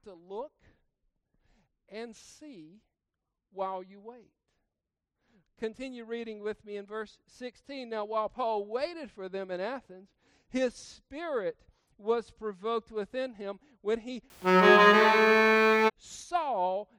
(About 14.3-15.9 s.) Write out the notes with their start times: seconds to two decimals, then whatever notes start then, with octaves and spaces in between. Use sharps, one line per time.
14.44 F#3
14.61 G#3
14.77 G#3
14.93 A3